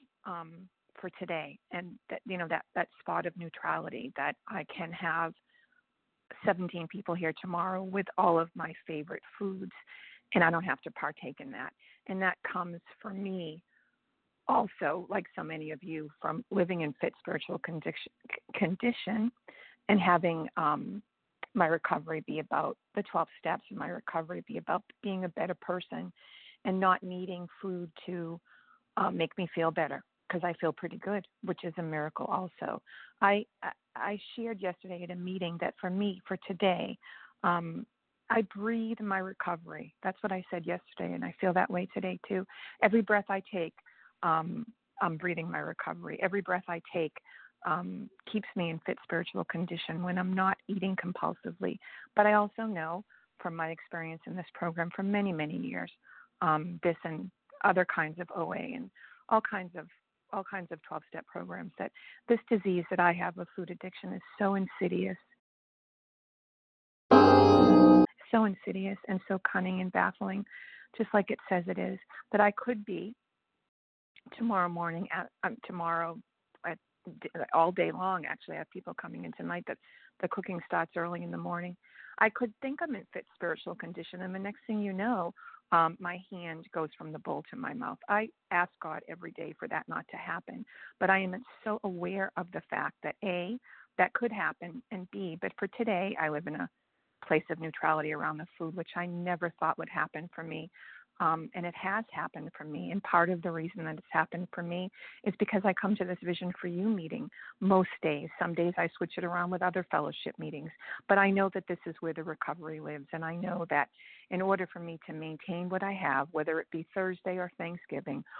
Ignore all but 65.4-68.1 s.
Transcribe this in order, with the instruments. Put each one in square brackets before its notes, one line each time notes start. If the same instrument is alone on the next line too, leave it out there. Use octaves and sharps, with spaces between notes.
[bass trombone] G2 [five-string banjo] A#3 C4 [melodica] G#4
[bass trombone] B1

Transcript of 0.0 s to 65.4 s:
Um, for today and that you know that that spot of neutrality that I can have 17 people here tomorrow with all of my favorite foods and I don't have to partake in that. And that comes for me also, like so many of you, from living in fit spiritual condition, condition and having um, my recovery be about the 12 steps and my recovery be about being a better person and not needing food to uh, make me feel better because I feel pretty good, which is a miracle also. I I shared yesterday at a meeting that for me for today, um, I breathe my recovery. That's what I said yesterday, and I feel that way today too. Every breath I take, um, I'm breathing my recovery. Every breath I take um, keeps me in fit spiritual condition when I'm not eating compulsively. But I also know from my experience in this program for many, many years, um, this and other kinds of OA and all kinds of all kinds of 12 step programs that this disease that I have of food addiction is so insidious,